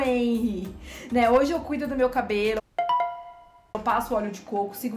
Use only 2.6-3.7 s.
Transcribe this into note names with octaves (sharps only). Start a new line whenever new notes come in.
F5
B5
F5